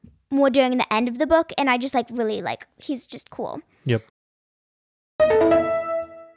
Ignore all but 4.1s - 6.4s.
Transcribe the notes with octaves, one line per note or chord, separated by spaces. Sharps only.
D#5
A4
E4
E5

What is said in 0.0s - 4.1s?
more during the end of the book, and I just like really like he's just cool. yep.